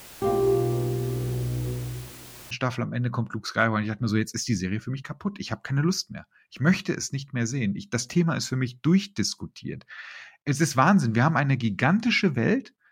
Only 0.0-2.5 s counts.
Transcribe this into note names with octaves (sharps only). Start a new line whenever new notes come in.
B1 B2 A#3 F4 G4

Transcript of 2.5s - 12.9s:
Staffel am Ende kommt Luke Skywalker und ich dachte mir so, jetzt ist die Serie für mich kaputt. Ich habe keine Lust mehr. Ich möchte es nicht mehr sehen. Ich, das Thema ist für mich durchdiskutiert. Es ist Wahnsinn. Wir haben eine gigantische Welt